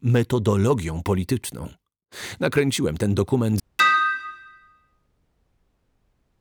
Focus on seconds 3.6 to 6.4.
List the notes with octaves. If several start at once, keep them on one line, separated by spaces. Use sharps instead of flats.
D#6 G6 B6 E7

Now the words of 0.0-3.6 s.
metodologią polityczną. Nakręciłem ten dokument